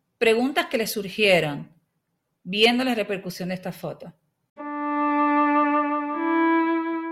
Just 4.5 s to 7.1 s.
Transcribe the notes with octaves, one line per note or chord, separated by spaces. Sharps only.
D4
E4